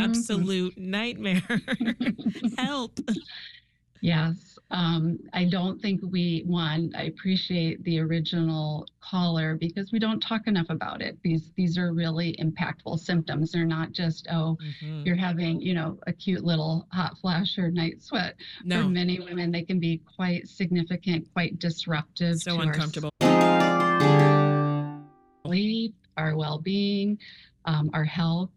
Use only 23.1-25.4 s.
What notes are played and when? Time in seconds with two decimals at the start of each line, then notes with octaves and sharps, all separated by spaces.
23.21 F3 G#3 C4 D#4 D#5
23.41 F5
23.60 D5
23.80 C5
24.00 D3 G3 D4 G#4
24.19 G4